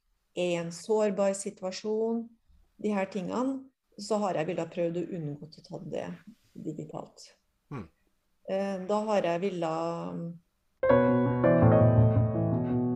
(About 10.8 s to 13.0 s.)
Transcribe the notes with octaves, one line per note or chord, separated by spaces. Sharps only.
C5
B2 B4 C#5
B2
B2
E3 C5 D5
A2
C#5 D#5
A2
A2
A2
E3
B2
B2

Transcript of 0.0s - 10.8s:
er i en sårbar situasjon, de her tingene, så har jeg villet prøvd å unngå å ta det digitalt. Mm. Da har jeg villet